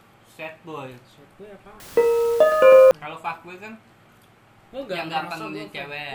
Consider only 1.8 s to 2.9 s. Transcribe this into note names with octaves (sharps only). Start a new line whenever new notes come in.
A#4
D#5
D#5
C5
C5